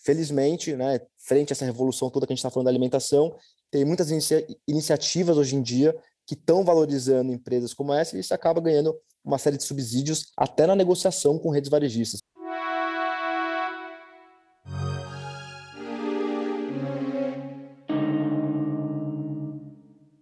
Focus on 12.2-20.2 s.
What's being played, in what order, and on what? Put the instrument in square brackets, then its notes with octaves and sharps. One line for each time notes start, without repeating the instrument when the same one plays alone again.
[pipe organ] E4 F#4
[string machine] F#2 C#3 F#3 D#6 G6
G#5 F6
A#3 D4 G4 G#4
C#3 C4 C#4
[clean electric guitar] C#2 D3 D#4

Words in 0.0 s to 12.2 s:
Felizmente, né, frente a essa revolução toda que a gente está falando da alimentação, tem muitas inicia iniciativas hoje em dia que estão valorizando empresas como essa e isso acaba ganhando uma série de subsídios até na negociação com redes varejistas,